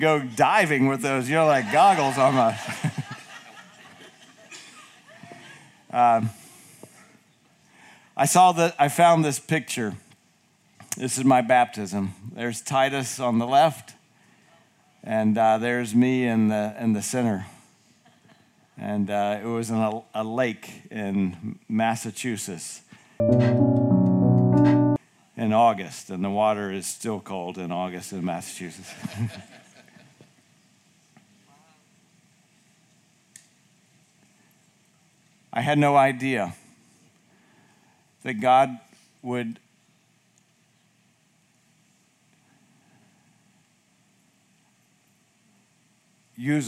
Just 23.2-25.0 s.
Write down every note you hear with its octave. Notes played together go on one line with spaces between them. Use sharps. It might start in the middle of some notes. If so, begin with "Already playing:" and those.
Already playing: A2 D5
B2
C#4
F#3
B2
D4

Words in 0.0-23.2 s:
go diving with those, you know, like goggles almost. um, I saw that, I found this picture. This is my baptism. There's Titus on the left, and uh, there's me in the, in the center and uh, it was in a, a, lake in Massachusetts